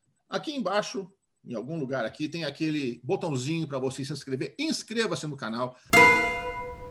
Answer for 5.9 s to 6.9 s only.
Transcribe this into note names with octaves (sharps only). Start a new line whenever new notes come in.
B4 F5